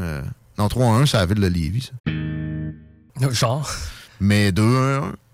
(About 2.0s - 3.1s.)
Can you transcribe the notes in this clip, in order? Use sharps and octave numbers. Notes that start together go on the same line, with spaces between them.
D#2 G#2 D#3